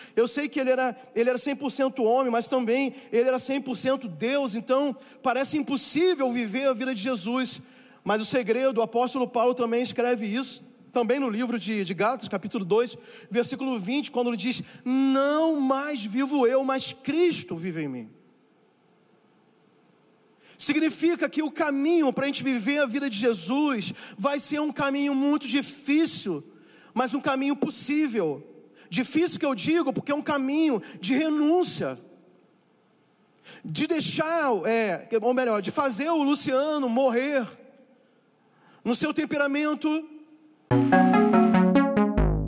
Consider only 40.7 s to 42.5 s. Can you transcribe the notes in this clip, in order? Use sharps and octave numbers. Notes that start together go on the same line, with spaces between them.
B2 C#4
F#3 B3
A3 G#4
F#3 A3
F#3
C#4
G#3
G#1